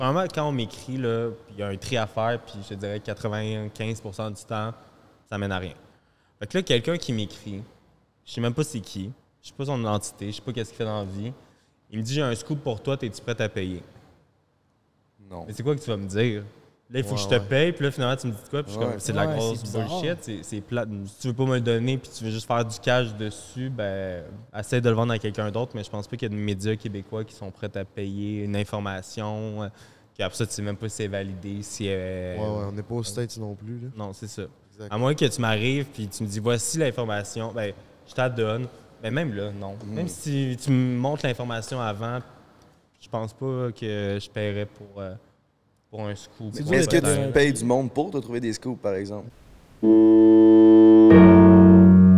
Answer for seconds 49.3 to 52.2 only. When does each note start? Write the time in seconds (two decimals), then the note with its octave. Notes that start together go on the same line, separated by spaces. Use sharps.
49.83 A2
51.10 F#2 A#4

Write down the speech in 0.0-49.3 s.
Vraiment, quand on m'écrit, là, puis il y a un tri à faire, puis je te dirais 95% du temps, ça mène à rien. Fait que là, quelqu'un qui m'écrit, je sais même pas c'est qui, je sais pas son identité, je sais pas qu'est-ce qu'il fait dans la vie, il me dit, j'ai un scoop pour toi, es-tu prêt à payer? Non. Mais c'est quoi que tu vas me dire? Là, il faut Ouais, que je te ouais. paye, puis là, finalement, tu me dis quoi? Puis je suis comme, c'est de la Ouais, grosse bullshit, c'est- c'est plate. Si tu veux pas me le donner, puis tu veux juste faire du cash dessus, ben, essaie de le vendre à quelqu'un d'autre, mais je pense pas qu'il y a de médias québécois qui sont prêts à payer une information, euh, puis après ça, tu sais même pas si c'est validé, si. euh, Ouais, ouais, on n'est pas aux States non plus. Là. Non, c'est ça. À moins que tu m'arrives, puis tu me dis, voici l'information, ben, je te la donne. Mais même là, non. Mm. Même si tu me montres l'information avant, je pense pas que je paierais pour, euh, pour un scoop. Est-ce que tu payes du monde pour te trouver des scoops, par exemple?